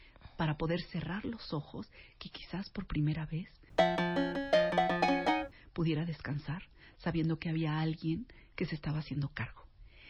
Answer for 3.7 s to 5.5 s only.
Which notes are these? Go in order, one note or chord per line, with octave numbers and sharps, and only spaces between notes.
F3 E5 F#5
F3
C#4
C#4
F3 D#5 F5
F3
E5 F#5
F3
F#5 G#5
C#4
D#4 F#5 G#5